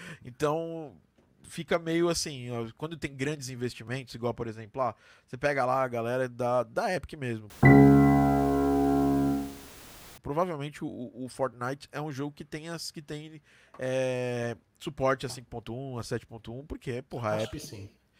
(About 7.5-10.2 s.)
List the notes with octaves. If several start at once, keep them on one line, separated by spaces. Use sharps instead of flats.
C#2 B6